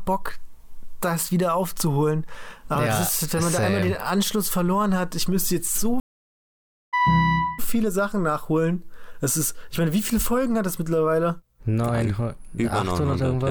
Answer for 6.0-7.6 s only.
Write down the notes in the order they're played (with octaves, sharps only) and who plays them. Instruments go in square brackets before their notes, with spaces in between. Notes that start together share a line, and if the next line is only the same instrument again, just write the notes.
[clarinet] B5
[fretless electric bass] C2 E3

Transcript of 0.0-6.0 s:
Bock, das wieder aufzuholen. Aber ja, ist, wenn man da einmal den Anschluss verloren hat, ich müsste jetzt so